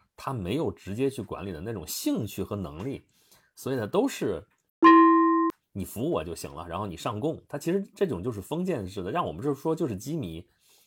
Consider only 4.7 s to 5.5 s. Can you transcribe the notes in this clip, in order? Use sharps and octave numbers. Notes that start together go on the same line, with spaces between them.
E4 C6 A#6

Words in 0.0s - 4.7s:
他没有直接去管理的那种兴趣和能力，所以呢都是。